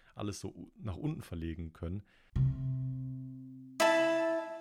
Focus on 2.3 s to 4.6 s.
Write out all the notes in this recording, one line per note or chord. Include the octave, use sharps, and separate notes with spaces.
C3
E4 A5